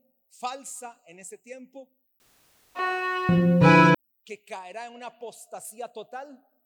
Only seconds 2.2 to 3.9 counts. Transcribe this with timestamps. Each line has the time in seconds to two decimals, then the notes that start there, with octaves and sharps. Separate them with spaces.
2.76 F#4
3.29 F3
3.61 D3 E4 B4 G#5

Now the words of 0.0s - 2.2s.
falsa en ese tiempo